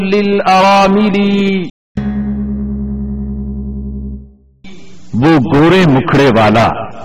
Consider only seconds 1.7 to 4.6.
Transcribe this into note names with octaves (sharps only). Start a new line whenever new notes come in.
C2 G#3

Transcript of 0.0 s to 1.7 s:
للارامل